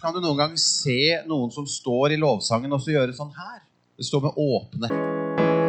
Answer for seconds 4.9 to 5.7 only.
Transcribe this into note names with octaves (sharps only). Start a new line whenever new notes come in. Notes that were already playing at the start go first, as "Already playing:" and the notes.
Already playing: E3 G#3 C#4
E3 G#3 C#4